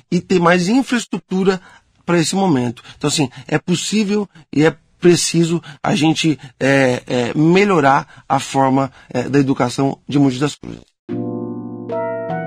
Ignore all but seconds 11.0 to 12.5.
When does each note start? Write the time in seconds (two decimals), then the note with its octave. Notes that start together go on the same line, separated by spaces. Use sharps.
11.09 A#2 F#3 B3 D4 F4
11.89 A#4 E5
12.29 E3 F#5